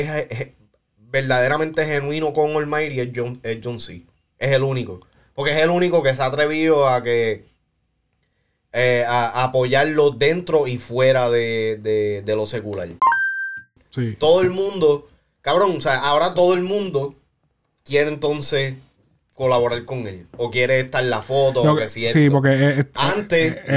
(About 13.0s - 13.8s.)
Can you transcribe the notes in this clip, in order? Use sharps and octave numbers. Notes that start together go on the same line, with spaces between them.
C6
A#5
G6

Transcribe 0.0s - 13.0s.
es, verdaderamente genuino con Almighty es John, es John C. Es el único. Porque es el único que se ha atrevido a que eh, a, a apoyarlo dentro y fuera de, de- de lo secular.